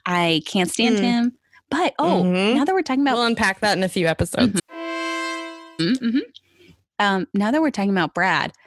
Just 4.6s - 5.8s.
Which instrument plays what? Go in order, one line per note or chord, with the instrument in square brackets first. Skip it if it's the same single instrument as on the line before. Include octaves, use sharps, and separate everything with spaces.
[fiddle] E4 [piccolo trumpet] C5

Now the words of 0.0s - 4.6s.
I can't stand Mm. him. But oh, Mhm. now that we're talking about we'll unpack that in a few episodes.